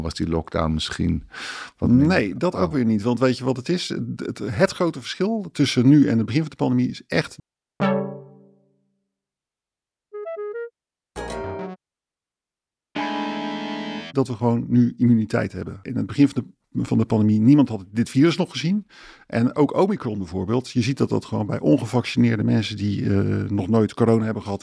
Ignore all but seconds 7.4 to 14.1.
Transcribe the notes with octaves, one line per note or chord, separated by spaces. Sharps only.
C#3 G3 A4 C#5
G#4
E5
G#4
A#4
A#1 G#3 G#4 A#4
A2 D#3 G3
F#2
F#3
E2 G#3 A3 D4 D#4 G#5 B5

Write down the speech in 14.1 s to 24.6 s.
dat we gewoon nu immuniteit hebben. In het begin van de van de pandemie, niemand had dit virus nog gezien. En ook Omicron bijvoorbeeld. Je ziet dat dat gewoon bij ongevaccineerde mensen die eh, nog nooit corona hebben gehad